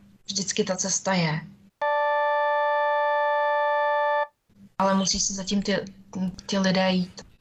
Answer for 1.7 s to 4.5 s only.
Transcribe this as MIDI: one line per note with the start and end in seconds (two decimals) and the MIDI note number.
1.82 4.23 74
1.82 4.23 81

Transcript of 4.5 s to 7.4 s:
ale musí se zatím ty, ty lidé jít.